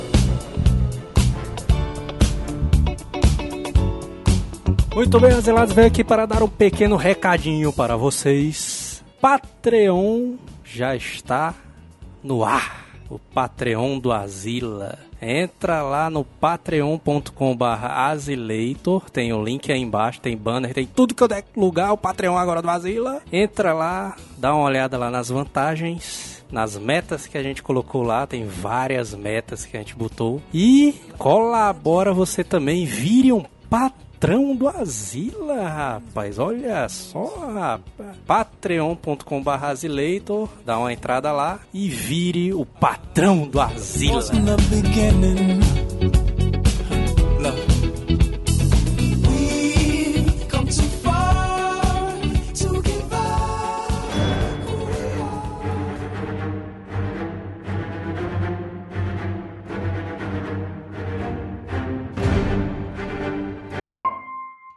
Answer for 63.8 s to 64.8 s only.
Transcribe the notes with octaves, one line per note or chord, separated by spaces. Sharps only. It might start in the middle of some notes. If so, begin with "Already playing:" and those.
C6